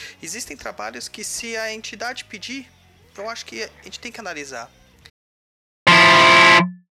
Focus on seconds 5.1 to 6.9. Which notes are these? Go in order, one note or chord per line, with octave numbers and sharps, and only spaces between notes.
F3 E4